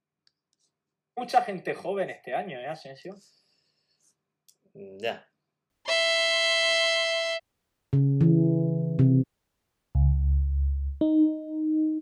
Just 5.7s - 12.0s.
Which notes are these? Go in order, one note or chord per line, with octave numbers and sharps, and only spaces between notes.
E5 C6
C#3
E3
C3
C#2
D#4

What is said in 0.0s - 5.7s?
Mucha gente joven este año, ¿eh, Asensio? Mm, Ya.